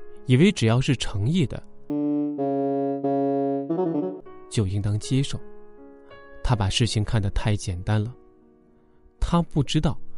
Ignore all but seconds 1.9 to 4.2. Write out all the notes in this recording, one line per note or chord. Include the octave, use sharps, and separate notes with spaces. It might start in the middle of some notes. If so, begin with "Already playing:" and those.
Already playing: D3
C#3
C#3
E3
F#3
E3
D3
F#3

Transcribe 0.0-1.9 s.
以为只要是诚意的，